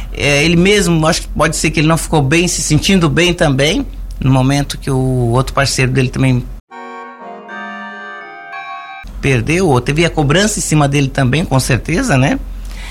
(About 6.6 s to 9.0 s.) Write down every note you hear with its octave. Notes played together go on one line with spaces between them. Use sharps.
B3 F#4 A#4 C#5 G5
F#3 G#3 A#3 D#5 F5
G#3 F4 D5 F#5 A#5 D#6 G6
G#4
F5 G5 C#7
G#5 C#6 G#6 D7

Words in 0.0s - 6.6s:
é, ele mesmo, acho que pode ser que ele não ficou bem, se sentindo bem também, no momento que o outro parceiro dele também